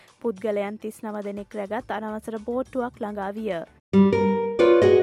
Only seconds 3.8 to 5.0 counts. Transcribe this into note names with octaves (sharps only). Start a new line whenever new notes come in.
G3
A#4
F4 B4 C#5 D5
F#4 G#4 D#5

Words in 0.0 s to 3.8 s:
පුද්ගලයන් තිස් නව දෙනෙක් රැගත් අනවසර බෝට්ටුවක් ළඟා විය.